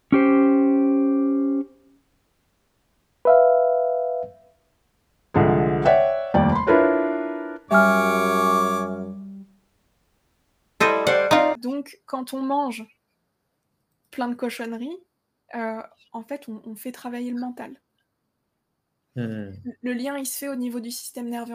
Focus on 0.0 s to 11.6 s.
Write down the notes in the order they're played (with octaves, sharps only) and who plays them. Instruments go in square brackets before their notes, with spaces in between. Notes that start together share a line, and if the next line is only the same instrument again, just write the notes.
[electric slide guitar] C#4 G4 C5
[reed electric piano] B4 E5 F5
[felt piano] C2 D3 F3 G#3
C#5 D5 E5 F#5 G5
F1 D#2 G3 D5 G5
B5 C6
D4 E4 F4 A#4 B4 C#5
[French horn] F#2 [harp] G3 [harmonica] C#5 D6 [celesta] E5 G#5 F6
[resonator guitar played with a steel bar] G3 E4 [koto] A4 C5 D#5
[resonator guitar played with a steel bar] G3 C5 D5 [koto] F#5
[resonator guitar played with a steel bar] C4 D5 F5 [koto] D#4 F4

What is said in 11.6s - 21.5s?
donc quand on mange plein de cochonneries, euh, en fait, on, fait travailler le mental. Hmm. Le lien, il se fait au niveau du système nerveux